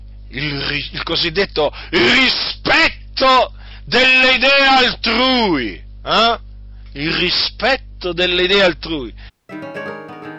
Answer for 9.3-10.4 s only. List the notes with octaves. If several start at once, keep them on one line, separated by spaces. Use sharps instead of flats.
D#3 G3 E5
C#4
D#3 G#3 D4 C#5
G#4 A#4
B3 A#4
D#3 G#4 A4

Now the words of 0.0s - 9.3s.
il, il, cosiddetto rispetto delle idee altrui. Eh? Il rispetto delle idee altrui,